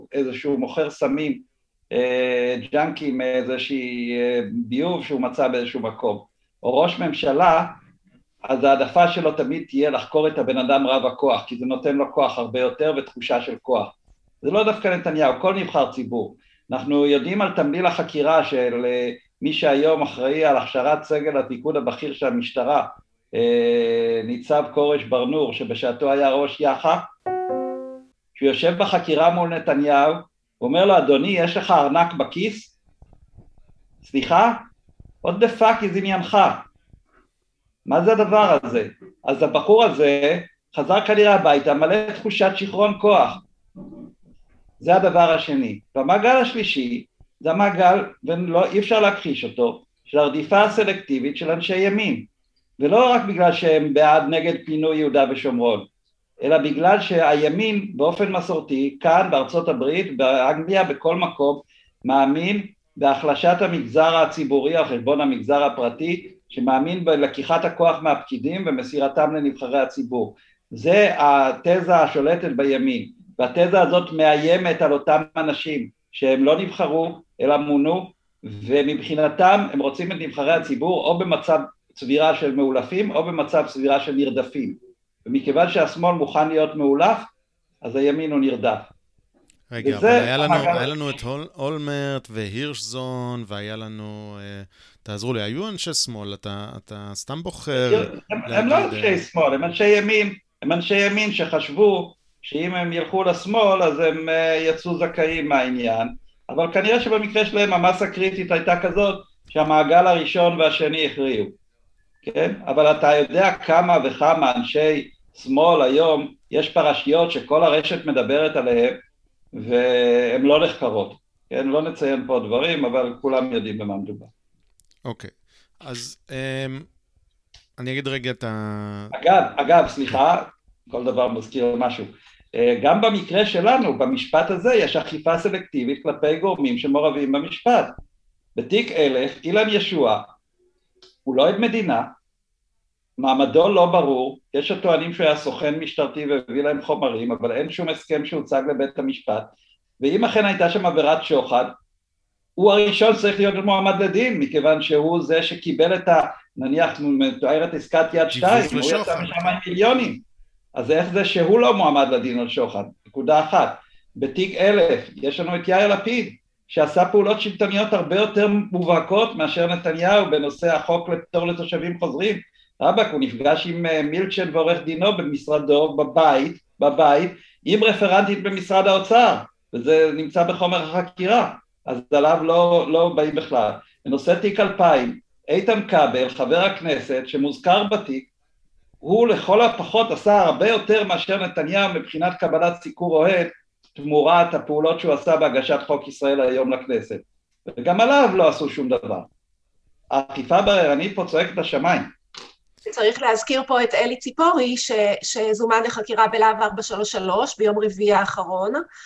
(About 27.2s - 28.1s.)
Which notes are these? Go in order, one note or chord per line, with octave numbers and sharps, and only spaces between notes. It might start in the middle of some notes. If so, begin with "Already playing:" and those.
F#4
C4